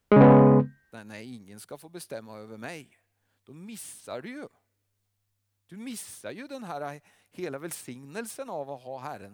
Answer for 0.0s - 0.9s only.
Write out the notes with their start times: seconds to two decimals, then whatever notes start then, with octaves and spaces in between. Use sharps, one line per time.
0.12 G#3
0.16 C#3
0.21 B3